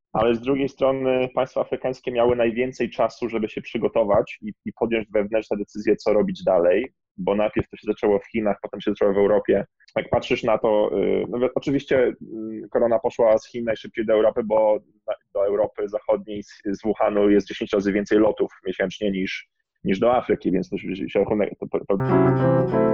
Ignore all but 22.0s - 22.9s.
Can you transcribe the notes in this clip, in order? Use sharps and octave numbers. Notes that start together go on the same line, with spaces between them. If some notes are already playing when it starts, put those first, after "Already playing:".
Already playing: C3
F#3 C#4 E4
C3
E3 C4
F#3
A3 C4 E4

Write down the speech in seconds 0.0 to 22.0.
ale z drugiej strony państwa afrykańskie miały najwięcej czasu, żeby się przygotować i, i podjąć wewnętrzne decyzje, co robić dalej, bo najpierw to się zaczęło w Chinach, potem się zaczęło w Europie. Jak patrzysz na to, y, no oczywiście mm, korona poszła z Chin najszybciej do Europy, bo do Europy Zachodniej z, Wuhanu jest 10 razy więcej lotów miesięcznie niż, niż do Afryki, więc to, się to